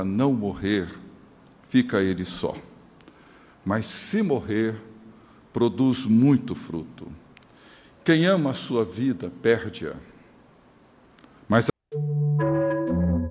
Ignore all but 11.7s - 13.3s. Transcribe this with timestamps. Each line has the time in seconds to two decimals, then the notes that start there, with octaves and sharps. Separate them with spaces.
11.93 D3
12.40 E4 C#5
12.89 E2 F3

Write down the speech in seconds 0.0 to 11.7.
não morrer, fica ele só. Mas se morrer, produz muito fruto. Quem ama a sua vida, perde-a. Mas